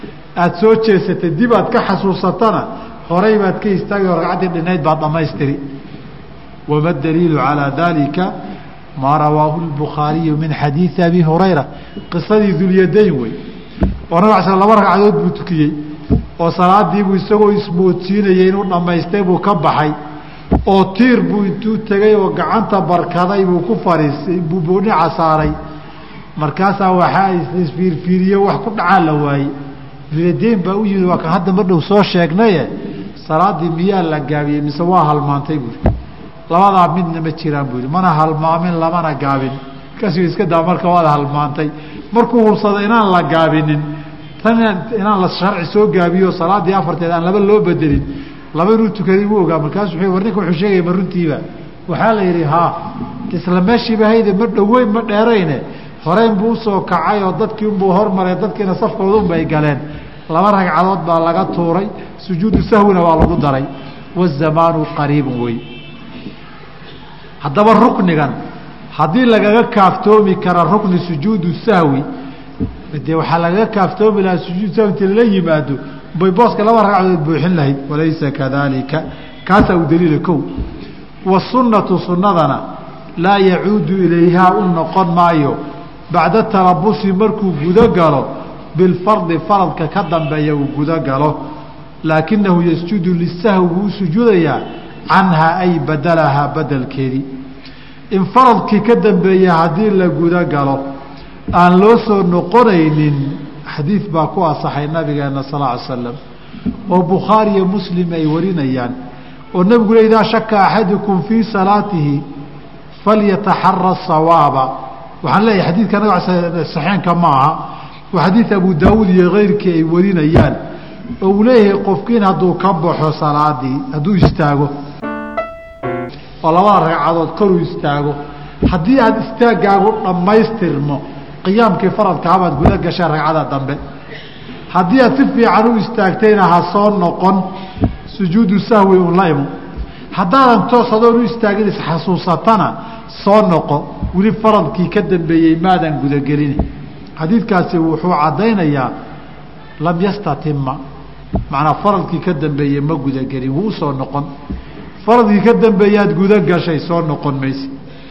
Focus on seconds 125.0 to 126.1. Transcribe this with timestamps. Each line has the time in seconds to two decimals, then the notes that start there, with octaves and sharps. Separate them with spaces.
125.02 A3 D4
125.37 E5
125.83 B2 C4 F4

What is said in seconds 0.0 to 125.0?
aada soo jeesatay dib aad ka xasuusatana horay baad ka istaagi oo ragcaddii dhinayd baad dhammaystiri wama daliilu calaa dalika maa rawaahu lbukhaariyu min xadiidi abi hurayra. Qisadii dulyadayn wey oo nabig sl laba ragcadood buu tukiyey oo salaadiibuu isagoo ismoodsiinayay inuu dhammaystay buu ka baxay oo tiir buu intuu tegay oo gacanta barkaday buu ku fariisay buu boodhica saaray markaasaa waxaa isfiirfiiriye wax ku dhacaa la waayey. Dulyadayn baa u yimid waa kan hadda mardhow soo sheegnaye salaadii miyaa la gaabiyey mise waa halmaantay buuri labadaa midna ma jiraan buu yihi mana halmaamin lamana gaabin. Kasii iska daa marka waad halmaantay. Markuu hubsada inaan la gaabinin tan inaan la sharci soo gaabiyo salaadii afarteed aan laba loo bedelin laba inuu tukaday wuu ogaa. Markaasu war ninka wuxuu sheegaya ma runtiiba waxaa la yidhi haa isla meeshiiba hayde ma dhoweyn ma dheerayne horeyn buu u soo kacay oo dadkii unbuu hormaray dadkiina safkooda unbay galeen. Laba ragcadood baa laga tuuray sujuudu sahwina waa lagu daray. Wazamaanu qariibun wey haddaba ruknigan haddii lagaga kaaftoomi kara rukni sujuudu sahwi dee waxaa lagaga kaaftoomi lahaa sujuud sahwi inti lala yimaado bay booska laba ragcadood buuxin lahayd. Walaysa kadaalika. Kaasaa u daliila kow wasunnatu sunnadana laa yacuudu ilayhaa u noqon maayo bacda talabusi markuu gudo galo bilfardi faradka ka dambeeya uu gudo galo. Laakinahu yasjudu lisahwi wuu sujuudayaa canhaa ay badalahaa badelkeedii in faradkii ka dambeeya haddii la gudo galo aan loo soo noqonaynin xadiid baa ku asaxay nabigeena sal ly slam oo bukhaari iyo muslim ay warinayaan oo nebigu le idaa shaka axadukum fii salaatihi falyataxara sawaaba waxaan leeyahay xadiidka nabig saxeenka ma aha. Waa xadiid abu daawuud iyo keyrkii ay warinayaan. Oo uu leeyahay qofkiin hadduu ka baxo salaadii hadduu istaago